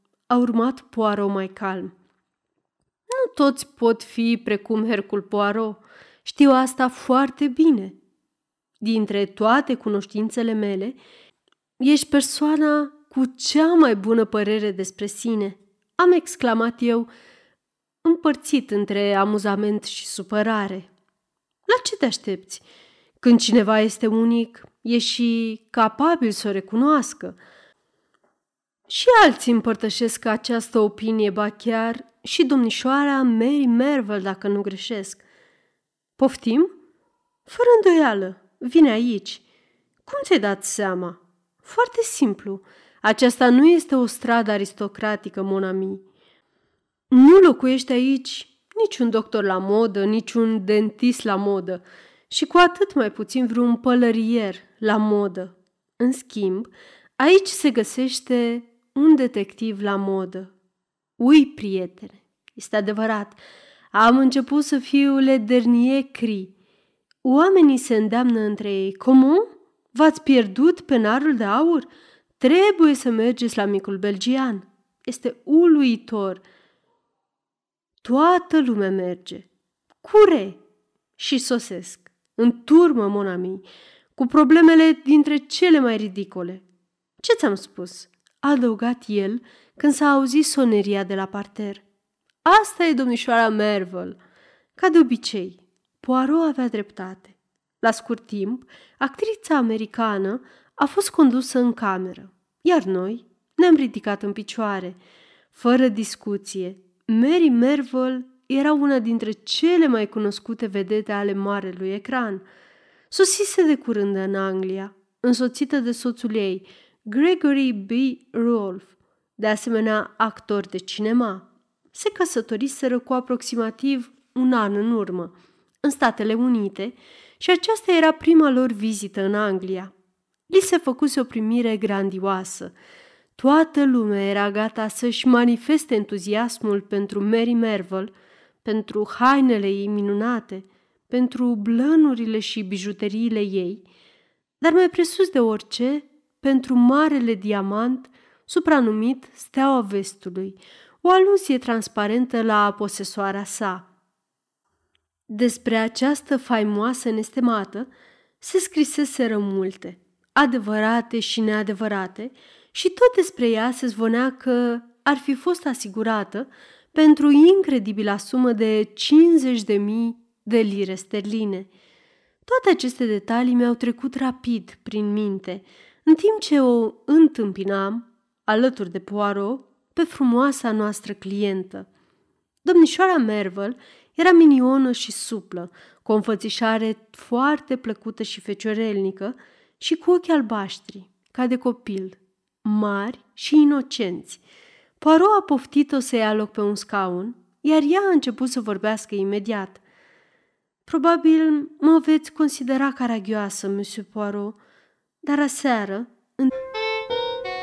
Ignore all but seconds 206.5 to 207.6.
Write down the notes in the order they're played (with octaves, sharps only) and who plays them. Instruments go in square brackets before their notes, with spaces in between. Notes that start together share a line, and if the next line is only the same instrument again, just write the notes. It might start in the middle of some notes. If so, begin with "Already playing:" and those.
Already playing: [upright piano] C5
[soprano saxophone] A4
[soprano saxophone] A#4 [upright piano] B4
[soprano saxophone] F#4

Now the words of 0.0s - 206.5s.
a urmat Poirot mai calm. Nu toți pot fi precum Hercul Poirot. Știu asta foarte bine. Dintre toate cunoștințele mele, ești persoana cu cea mai bună părere despre sine. Am exclamat eu, împărțit între amuzament și supărare. La ce te aștepți? Când cineva este unic, e și capabil să o recunoască. Și alții împărtășesc această opinie, ba chiar și domnișoara Mary Merville, dacă nu greșesc. Poftim? Fără îndoială, vine aici. Cum ți-ai dat seama? Foarte simplu. Aceasta nu este o stradă aristocratică, monami. Nu locuiește aici niciun doctor la modă, niciun dentist la modă și cu atât mai puțin vreun pălărier la modă. În schimb, aici se găsește un detectiv la modă. Ui, prietene, este adevărat, am început să fiu le dernier cri. Oamenii se îndeamnă între ei. Cum? V-ați pierdut penarul de aur? Trebuie să mergeți la micul belgian. Este uluitor– Toată lumea merge. Cure! Și sosesc. În turmă, monami, cu problemele dintre cele mai ridicole. Ce ți-am spus? A adăugat el când s-a auzit soneria de la parter. Asta e domnișoara Merville. Ca de obicei, Poirot avea dreptate. La scurt timp, actrița americană a fost condusă în cameră, iar noi ne-am ridicat în picioare. Fără discuție, Mary Merville era una dintre cele mai cunoscute vedete ale marelui ecran. Sosise de curând în Anglia, însoțită de soțul ei, Gregory B. Rolfe, de asemenea actor de cinema, se căsătoriseră cu aproximativ un an în urmă, în Statele Unite, și aceasta era prima lor vizită în Anglia. Li se făcuse o primire grandioasă. Toată lumea era gata să-și manifeste entuziasmul pentru Mary Merville, pentru hainele ei minunate, pentru blănurile și bijuteriile ei, dar mai presus de orice, pentru marele diamant supranumit Steaua Vestului, o aluzie transparentă la posesoara sa. Despre această faimoasă nestemată se scriseseră multe, adevărate și neadevărate, și tot despre ea se zvonea că ar fi fost asigurată pentru incredibila sumă de 50.000 de lire sterline. Toate aceste detalii mi-au trecut rapid prin minte, în timp ce o întâmpinam, alături de Poirot, pe frumoasa noastră clientă. Domnișoara Mervel era minionă și suplă, cu o înfățișare foarte plăcută și feciorelnică și cu ochi albaștri, ca de copil, mari și inocenți. Poirot a poftit-o să ia loc pe un scaun, iar ea a început să vorbească imediat. Probabil mă veți considera caragioasă, Monsieur Poirot, dar aseară, în